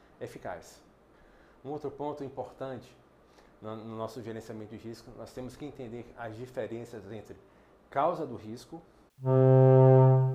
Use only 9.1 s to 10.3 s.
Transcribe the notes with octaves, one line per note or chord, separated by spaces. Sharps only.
C3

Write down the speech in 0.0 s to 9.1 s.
eficaz. Um outro ponto importante no, nosso gerenciamento de risco, nós temos que entender as diferenças entre causa do risco,